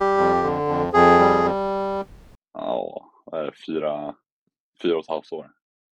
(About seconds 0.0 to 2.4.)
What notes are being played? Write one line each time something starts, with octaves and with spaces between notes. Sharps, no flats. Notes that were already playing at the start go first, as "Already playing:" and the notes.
Already playing: G3 G4
F2
D3
F2
F2 G#4
G3
G3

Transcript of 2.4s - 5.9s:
Ja, vad är det, fyra, fyra och ett halvt år.